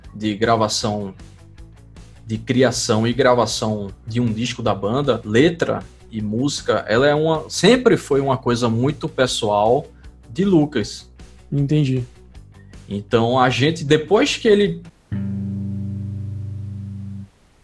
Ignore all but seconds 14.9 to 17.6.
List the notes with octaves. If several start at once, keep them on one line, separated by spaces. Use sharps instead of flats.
G2 B2 G3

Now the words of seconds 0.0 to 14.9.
de gravação, de criação e gravação de um disco da banda, letra e música, ela é uma sempre foi uma coisa muito pessoal de Lucas. Entendi. Então a gente depois que ele